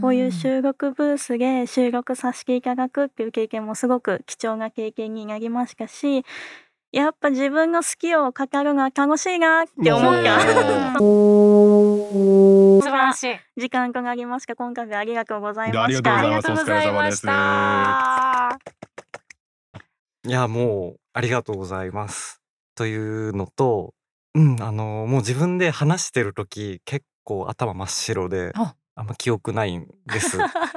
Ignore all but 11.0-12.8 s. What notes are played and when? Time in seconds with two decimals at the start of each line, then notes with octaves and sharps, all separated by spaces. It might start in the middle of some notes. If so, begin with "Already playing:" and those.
Already playing: G#3
12.13 G3